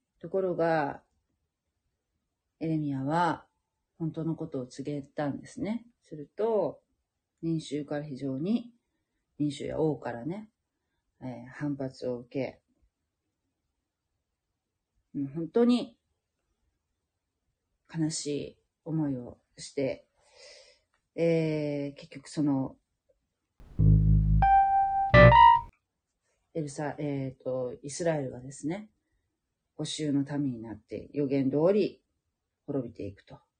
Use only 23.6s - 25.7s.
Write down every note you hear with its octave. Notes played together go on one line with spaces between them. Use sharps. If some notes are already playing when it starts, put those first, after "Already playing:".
G#1
G5
A#1 B2 D5 B6
A#5 B5